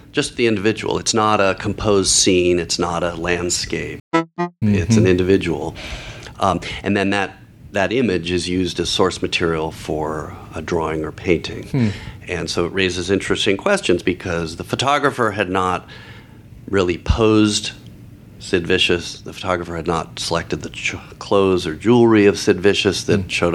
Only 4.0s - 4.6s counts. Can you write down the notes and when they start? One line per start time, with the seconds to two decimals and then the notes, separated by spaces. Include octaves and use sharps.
4.14 E3
4.39 F3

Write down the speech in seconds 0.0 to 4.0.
Just the individual. It's not a composed scene. It's not a landscape.